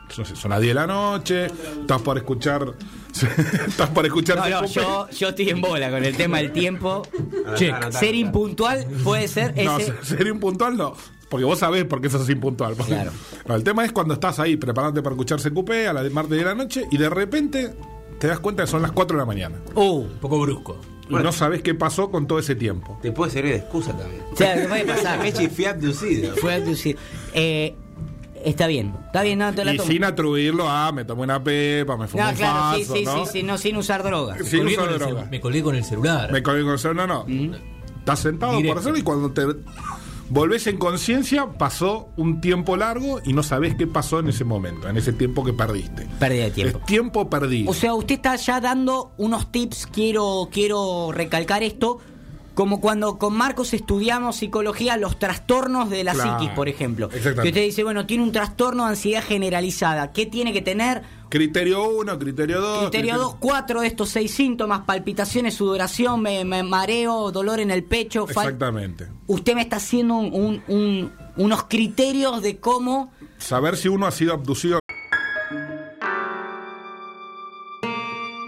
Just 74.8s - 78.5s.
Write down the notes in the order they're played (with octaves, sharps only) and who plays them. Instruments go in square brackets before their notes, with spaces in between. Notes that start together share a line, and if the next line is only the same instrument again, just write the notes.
[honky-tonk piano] C#7
G#6
D#5
D3
D#4
[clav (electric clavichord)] F#3 G3 A3 [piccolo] D6
[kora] A#3 [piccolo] D6